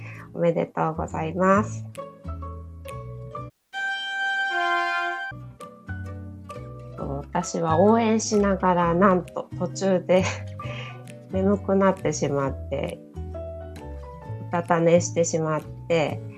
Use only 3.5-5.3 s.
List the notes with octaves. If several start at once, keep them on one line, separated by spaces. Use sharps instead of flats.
G5
F4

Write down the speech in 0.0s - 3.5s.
おめでとうございます。